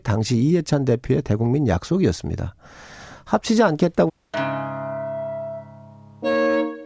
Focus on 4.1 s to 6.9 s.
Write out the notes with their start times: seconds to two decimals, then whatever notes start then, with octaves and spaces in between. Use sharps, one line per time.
4.34 G#2 C#3 E5
6.23 A#3 D#4 C#5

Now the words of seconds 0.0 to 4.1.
당시 이해찬 대표의 대국민 약속이었습니다. 합치지 않겠다고